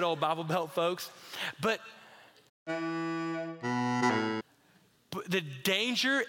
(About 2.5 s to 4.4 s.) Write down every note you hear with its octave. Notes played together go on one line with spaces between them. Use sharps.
E3
B2
B2
A2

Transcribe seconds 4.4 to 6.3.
but the danger